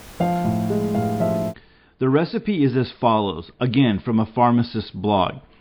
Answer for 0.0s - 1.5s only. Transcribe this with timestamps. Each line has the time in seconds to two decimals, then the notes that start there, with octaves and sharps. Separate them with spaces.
0.20 F3 F5
0.44 A2
0.70 G#3
0.95 A2 F5
1.20 F3 E5